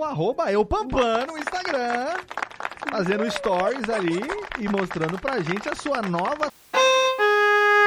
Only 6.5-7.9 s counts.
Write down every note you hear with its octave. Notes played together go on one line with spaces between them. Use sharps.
C5
G#4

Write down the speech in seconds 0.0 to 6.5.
arroba no Instagram. Fazendo stories ali e mostrando pra gente a sua nova